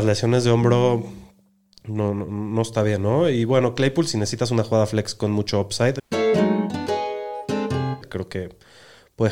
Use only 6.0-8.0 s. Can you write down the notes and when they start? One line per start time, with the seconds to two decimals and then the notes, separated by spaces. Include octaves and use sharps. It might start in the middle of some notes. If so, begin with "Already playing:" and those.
6.12 A3 E4 A4 C#5 E5 F5
6.34 F#3 G#3 A3 D#4
6.70 B3 D4
6.88 G#4 B4 C#5 D#5 G#5
7.49 G#3 C4 D4 A4
7.70 C3 G#4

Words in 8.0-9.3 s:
creo que puede